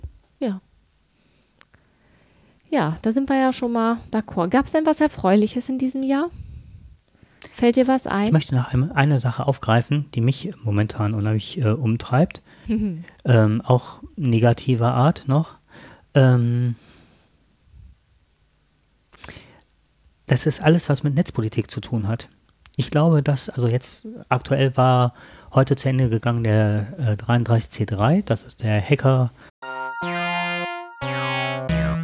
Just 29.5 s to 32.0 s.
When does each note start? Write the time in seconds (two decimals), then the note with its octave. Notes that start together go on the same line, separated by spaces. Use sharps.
29.62 C3 A#5 F6
30.03 F3 F4
31.02 C3 C#4
31.69 C#2 E3 D#5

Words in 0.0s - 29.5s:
ja. Ja, da sind wir ja schon mal d'accord. Gab es denn was Erfreuliches in diesem Jahr? Fällt dir was Ich ein? möchte noch eine Sache aufgreifen, die mich momentan unheimlich äh, umtreibt. ähm, auch negativer Art noch. Ähm, das ist alles, was mit Netzpolitik zu tun hat. Ich glaube, dass, also jetzt aktuell war heute zu Ende gegangen der äh, 33C3, das ist der Hacker